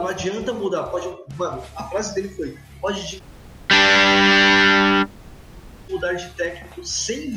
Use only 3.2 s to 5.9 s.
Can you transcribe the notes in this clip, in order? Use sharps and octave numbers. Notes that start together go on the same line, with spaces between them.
G3 D4